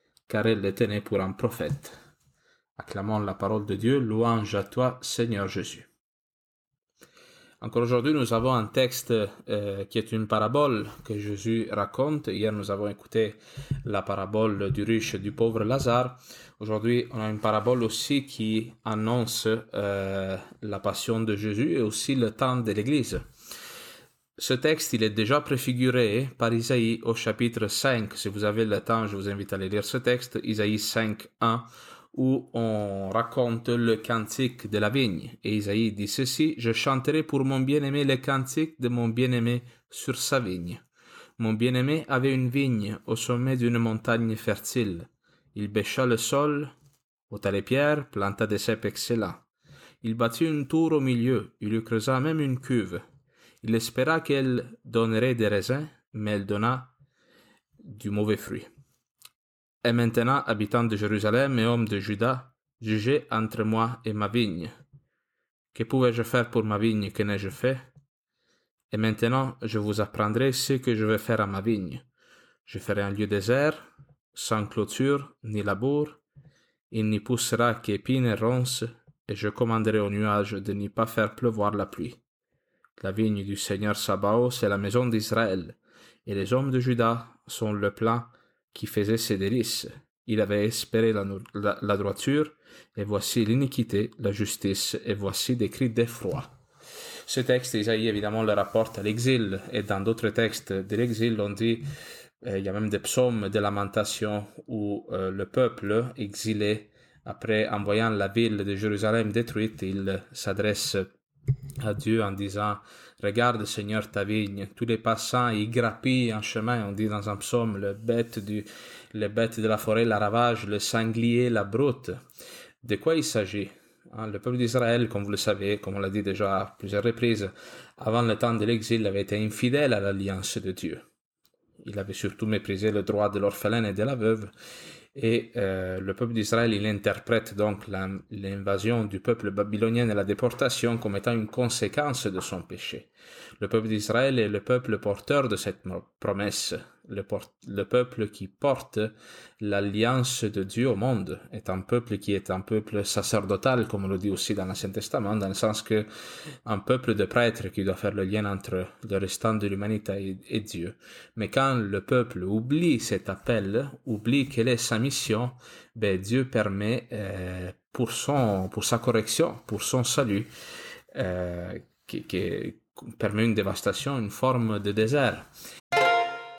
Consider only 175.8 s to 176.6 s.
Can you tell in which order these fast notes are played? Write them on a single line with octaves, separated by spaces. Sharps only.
F4 A4 C5 A#4